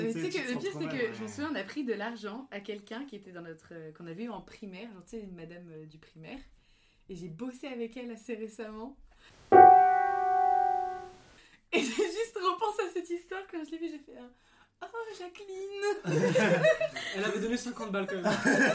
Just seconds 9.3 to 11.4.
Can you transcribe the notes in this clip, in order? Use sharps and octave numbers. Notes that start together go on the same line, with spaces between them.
F#4 G4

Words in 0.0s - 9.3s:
Mais tu sais que le pire, c'est que je me souviens, on a pris de l'argent à quelqu'un qui était dans notre. euh, qu'on avait eu en primaire, genre, tu sais, une madame euh, du primaire. Et j'ai bossé avec elle assez récemment.